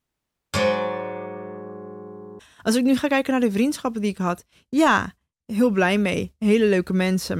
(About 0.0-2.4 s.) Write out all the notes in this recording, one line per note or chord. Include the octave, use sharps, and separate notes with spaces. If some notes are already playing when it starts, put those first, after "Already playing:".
G#2 F#3 D5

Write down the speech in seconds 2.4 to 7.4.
Als ik nu ga kijken naar de vriendschappen die ik had, ja, heel blij mee. Hele leuke mensen.